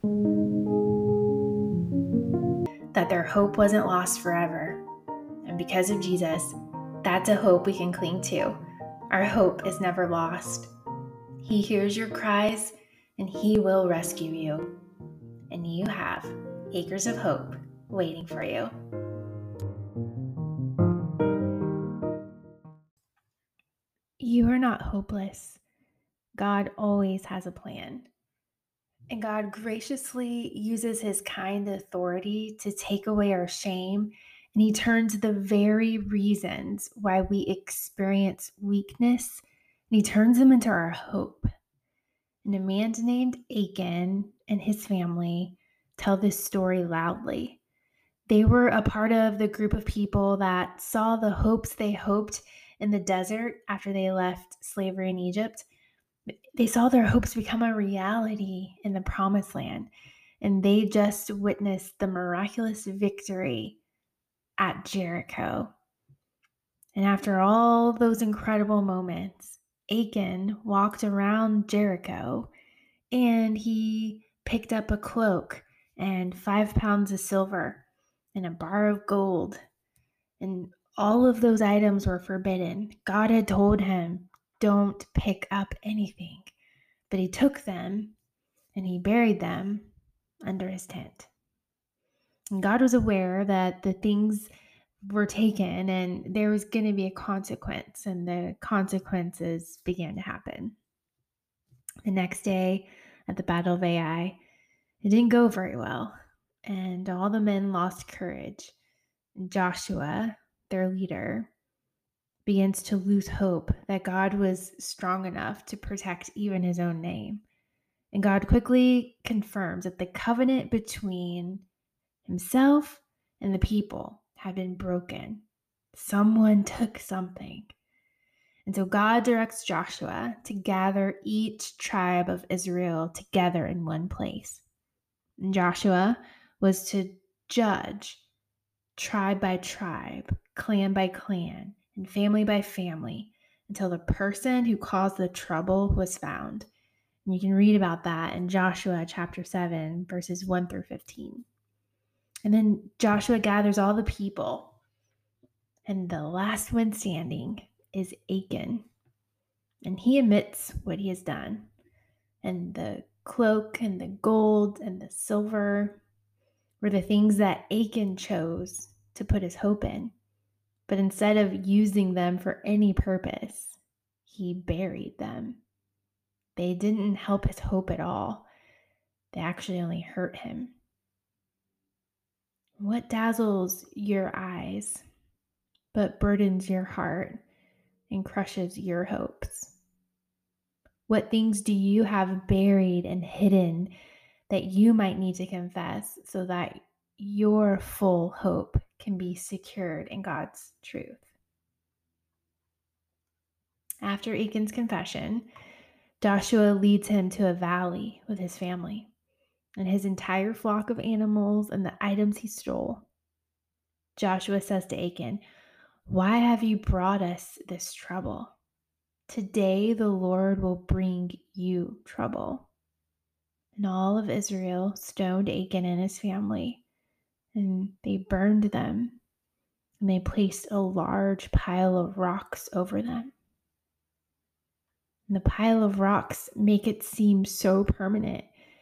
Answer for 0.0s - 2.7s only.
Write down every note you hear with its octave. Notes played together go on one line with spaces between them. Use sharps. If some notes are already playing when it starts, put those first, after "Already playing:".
G#3
D#4
C4
G#4
G#3
G#4
C#4
G#3
F3
C#4
A#3
F4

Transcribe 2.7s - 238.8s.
that their hope wasn't lost forever. And because of Jesus, that's a hope we can cling to. Our hope is never lost. He hears your cries and he will rescue you. And you have acres of hope waiting for you. You are not hopeless. God always has a plan. And God graciously uses his kind authority to take away our shame. And he turns the very reasons why we experience weakness and he turns them into our hope. And a man named Achan and his family tell this story loudly. They were a part of the group of people that saw the hopes they hoped in the desert after they left slavery in Egypt they saw their hopes become a reality in the promised land. And they just witnessed the miraculous victory at Jericho. And after all those incredible moments, Achan walked around Jericho and he picked up a cloak and five pounds of silver and a bar of gold. And all of those items were forbidden. God had told him don't pick up anything. But he took them and he buried them under his tent. And God was aware that the things were taken and there was going to be a consequence, and the consequences began to happen. The next day at the Battle of Ai, it didn't go very well, and all the men lost courage. Joshua, their leader, begins to lose hope that God was strong enough to protect even his own name. And God quickly confirms that the covenant between himself and the people had been broken. Someone took something. And so God directs Joshua to gather each tribe of Israel together in one place. And Joshua was to judge tribe by tribe, clan by clan, and family by family until the person who caused the trouble was found. And you can read about that in Joshua chapter 7, verses 1 through 15. And then Joshua gathers all the people, and the last one standing is Achan. And he admits what he has done. And the cloak and the gold and the silver were the things that Achan chose to put his hope in. But instead of using them for any purpose, he buried them. They didn't help his hope at all, they actually only hurt him. What dazzles your eyes but burdens your heart and crushes your hopes? What things do you have buried and hidden that you might need to confess so that your full hope can be secured in God's truth. After Achan's confession, Joshua leads him to a valley with his family and his entire flock of animals and the items he stole. Joshua says to Achan, Why have you brought us this trouble? Today the Lord will bring you trouble. And all of Israel stoned Achan and his family and they burned them and they placed a large pile of rocks over them. And the pile of rocks make it seem so permanent,